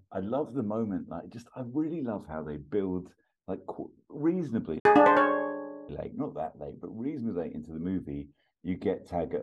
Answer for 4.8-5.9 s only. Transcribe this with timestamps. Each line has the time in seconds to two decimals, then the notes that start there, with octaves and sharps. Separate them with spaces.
4.85 G#4
4.96 D4
5.06 C5
5.17 C#5